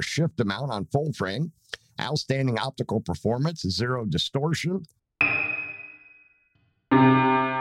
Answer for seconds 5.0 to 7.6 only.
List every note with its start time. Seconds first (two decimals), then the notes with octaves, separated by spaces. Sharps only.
5.21 D#7
6.91 C3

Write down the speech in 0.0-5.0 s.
shift amount on full frame, outstanding optical performance, zero distortion,